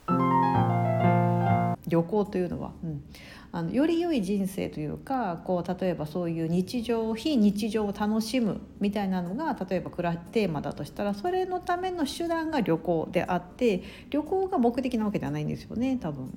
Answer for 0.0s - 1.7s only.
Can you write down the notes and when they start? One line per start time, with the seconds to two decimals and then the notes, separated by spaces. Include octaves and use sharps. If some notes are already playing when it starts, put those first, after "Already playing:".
0.08 C3 F3 E6
0.19 C6
0.31 A#5
0.43 G#5
0.54 A#2 F3 G5
0.69 F5
0.85 E5
1.00 A#2 F3 F5
1.41 G5
1.46 A#2 F3 F5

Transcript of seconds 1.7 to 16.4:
旅行というのは、うん、あのより良い人生というかこう例えばそういう日常非日常を楽しむみたいなのが例えばテーマだとしたらそれのための手段が旅行であって旅行が目的なわけではないんですよね多分。